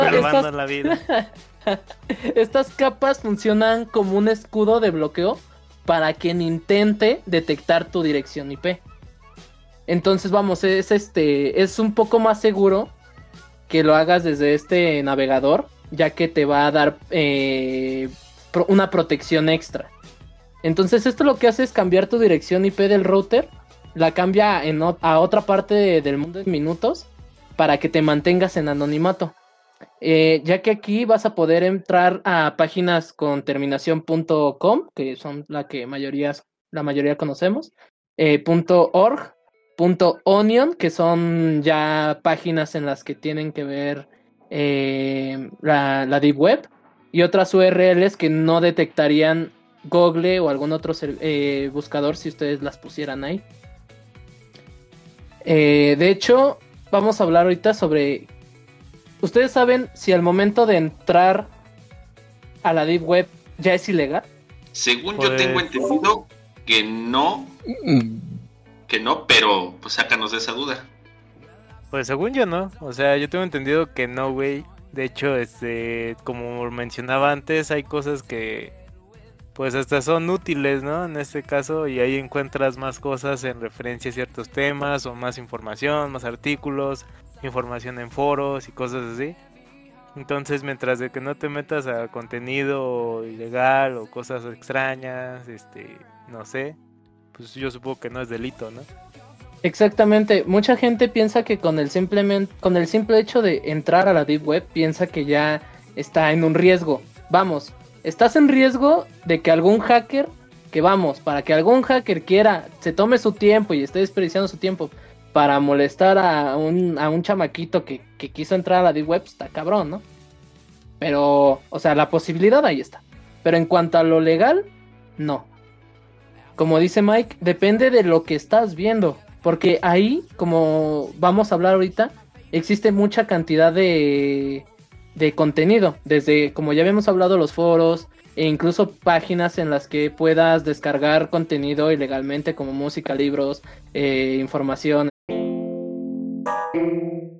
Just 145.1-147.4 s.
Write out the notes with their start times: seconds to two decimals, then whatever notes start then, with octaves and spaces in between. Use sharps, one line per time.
145.29 F3 A3 C4
146.46 B4 D5 D#5 G#5 A#5
146.74 E3 F3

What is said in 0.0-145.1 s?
referencia. esta- Salvando la vida. Estas capas funcionan como un escudo de bloqueo para quien intente detectar tu dirección IP. Entonces, vamos, es este es un poco más seguro que lo hagas desde este navegador, ya que te va a dar eh, una protección extra. Entonces, esto lo que hace es cambiar tu dirección IP del router, la cambia a otra parte de- del mundo en minutos para que te mantengas en anonimato. Eh, ya que aquí vas a poder entrar a páginas con terminación .com, que son la que mayorías, la mayoría conocemos, eh, .org, .onion, que son ya páginas en las que tienen que ver eh, la, la Deep Web, y otras URLs que no detectarían Google o algún otro buscador si ustedes las pusieran ahí. De hecho, vamos a hablar ahorita sobre ¿Ustedes saben si al momento de entrar a la Deep Web ya es ilegal? Según yo Pues- tengo entendido que no, Mm, que no, pero pues sácanos de esa duda. Pues según yo no, o sea, yo tengo entendido que no, güey. De hecho, este, como mencionaba antes, hay cosas que pues hasta son útiles, ¿no? En este caso, y ahí encuentras más cosas en referencia a ciertos temas, o más información, más artículos, información en foros y cosas así. Entonces, mientras de que no te metas a contenido ilegal o cosas extrañas, este, no sé, pues yo supongo que no es delito, ¿no? Exactamente, mucha gente piensa que con el simplemente con el simple hecho de entrar a la deep web piensa que ya está en un riesgo. Vamos, estás en riesgo de que algún hacker, que vamos, para que algún hacker quiera, se tome su tiempo y esté desperdiciando su tiempo para molestar a un, a un chamaquito que, que quiso entrar a la Deep Web, está cabrón, ¿no? Pero, o sea, la posibilidad ahí está. Pero en cuanto a lo legal, no. Como dice Mike, depende de lo que estás viendo. Porque ahí, como vamos a hablar ahorita, existe mucha cantidad de, de contenido. Desde, como ya habíamos hablado, los foros, e incluso páginas en las que puedas descargar contenido ilegalmente como música, libros, eh, información,